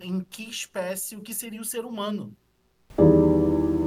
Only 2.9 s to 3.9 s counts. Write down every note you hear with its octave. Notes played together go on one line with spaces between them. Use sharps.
E2 D#3 G3 G#4 D5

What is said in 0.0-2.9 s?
em que espécie o que seria o ser humano.